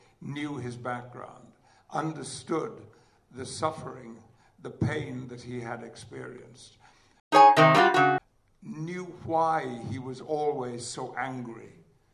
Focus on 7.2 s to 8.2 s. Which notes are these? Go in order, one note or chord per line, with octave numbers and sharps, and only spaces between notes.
D#4 G#4 C#5 G#5
C3 D#3 C4
G3 D#4 F4 F#4
C#3 F#4